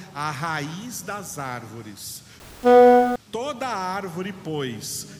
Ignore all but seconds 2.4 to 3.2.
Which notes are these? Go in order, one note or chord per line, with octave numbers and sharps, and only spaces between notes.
B3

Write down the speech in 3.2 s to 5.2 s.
Toda árvore, pois,